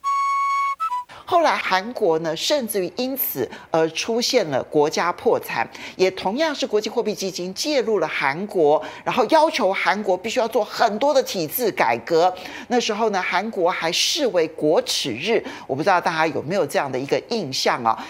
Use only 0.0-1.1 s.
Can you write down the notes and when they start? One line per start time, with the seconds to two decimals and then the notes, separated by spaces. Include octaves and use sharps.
0.04 C#6
0.80 E6
0.90 B5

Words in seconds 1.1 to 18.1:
后来韩国呢，甚至于因此而出现了国家破产，也同样是国际货币基金介入了韩国，然后要求韩国必须要做很多的体制改革。那时候呢，韩国还视为国耻日，我不知道大家有没有这样的一个印象啊？